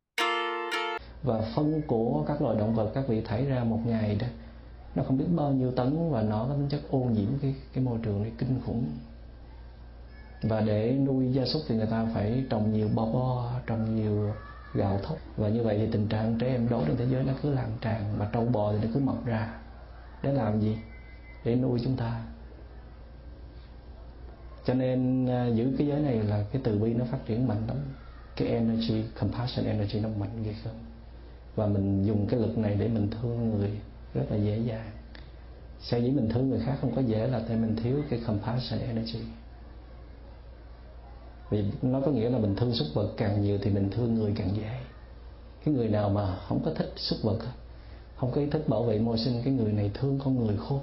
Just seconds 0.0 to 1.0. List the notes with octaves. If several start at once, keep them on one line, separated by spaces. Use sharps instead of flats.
A#3 F4 A4
A#3 F4 A4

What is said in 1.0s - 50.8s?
Và phân của các loài động vật các vị thải ra một ngày đó nó không biết bao nhiêu tấn và nó có tính chất ô nhiễm cái cái môi trường này kinh khủng. Và để nuôi gia súc thì người ta phải trồng nhiều bò bo trồng nhiều gạo thóc. Và như vậy thì tình trạng trẻ em đói trên thế giới nó cứ lan tràn mà trâu bò thì nó cứ mọc ra để làm gì? Để nuôi chúng ta. Cho nên à, giữ cái giới này là cái từ bi nó phát triển mạnh lắm. Cái energy, compassion energy nó mạnh ghê không và mình dùng cái lực này để mình thương người rất là dễ dàng. Sở dĩ mình thương người khác không có dễ là tại mình thiếu cái compassion energy. Vì nó có nghĩa là mình thương súc vật càng nhiều thì mình thương người càng dễ. Cái người nào mà không có thích súc vật không có ý thức bảo vệ môi sinh, cái người này thương con người khô